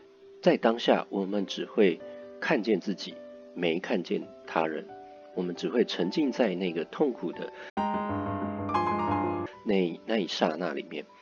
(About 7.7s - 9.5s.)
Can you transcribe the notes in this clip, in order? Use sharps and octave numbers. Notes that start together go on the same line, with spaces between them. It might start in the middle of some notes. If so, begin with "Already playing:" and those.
G#3 G5 A#5
G#3
G2
G2
G#3
G2
D6
F3 G#5 C6
G#5 C6
G#3
A#5 D6
G2 G#5 C6
F3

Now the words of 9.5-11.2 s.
那那一刹那里面，